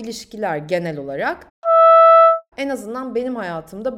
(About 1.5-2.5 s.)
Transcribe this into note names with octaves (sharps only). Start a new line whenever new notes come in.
E5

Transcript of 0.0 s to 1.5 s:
ilişkiler genel olarak